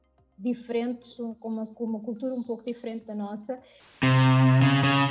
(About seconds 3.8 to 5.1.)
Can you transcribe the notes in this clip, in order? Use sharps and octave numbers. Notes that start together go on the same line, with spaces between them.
C3
C#3
C#3